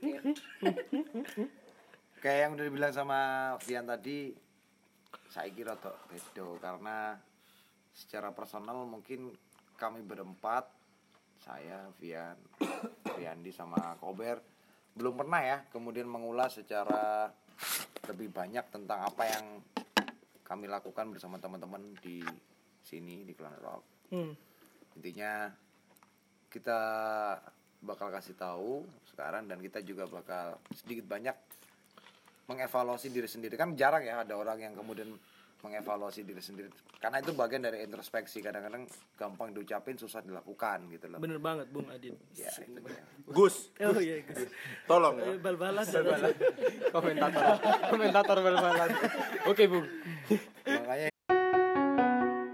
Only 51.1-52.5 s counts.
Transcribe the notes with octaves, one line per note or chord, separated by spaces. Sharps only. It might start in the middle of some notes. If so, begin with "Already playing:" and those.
F#4
F#4
C#4
B3
F#4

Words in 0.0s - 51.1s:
kayak yang udah dibilang sama Vian tadi saya kira tuh beda karena secara personal mungkin kami berempat saya Vian Viandi sama Kober belum pernah ya kemudian mengulas secara lebih banyak tentang apa yang kami lakukan bersama teman-teman di sini di Clan Rock Hmm. intinya kita bakal kasih tahu sekarang dan kita juga bakal sedikit banyak mengevaluasi diri sendiri kan jarang ya ada orang yang kemudian mengevaluasi diri sendiri karena itu bagian dari introspeksi kadang-kadang gampang diucapin susah dilakukan gitu loh Bener banget Bung Adit. ya itu dia. Gus, Oh iya, Gus. tolong Eh, ya. Bal-balan. Komentator. Komentator bal-balan. Oke, Bung. makanya